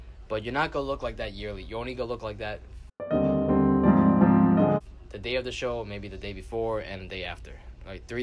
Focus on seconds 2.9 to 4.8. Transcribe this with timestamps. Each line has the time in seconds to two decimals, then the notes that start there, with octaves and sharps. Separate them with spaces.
3.00 D5
3.11 D#2 D3 G3 C4 D#5
3.47 D#2 D3 G3 C4
3.83 G#2 F3 C4 D5
4.21 G#2 F3 C4
4.57 D3 G#3 D#5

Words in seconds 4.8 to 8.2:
the day of the show maybe the day before and the day after like three